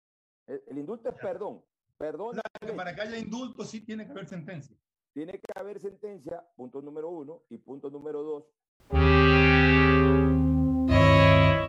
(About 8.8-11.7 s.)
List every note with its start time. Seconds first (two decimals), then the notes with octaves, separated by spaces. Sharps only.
8.92 D#2 C#3 C4 G4
10.89 D1 G2 D#3 E4 C#5 D#5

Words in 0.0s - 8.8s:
El, indulto es perdón. Perdón. para que haya indulto sí tiene que haber sentencia. Tiene que haber sentencia, punto número uno, y punto número dos,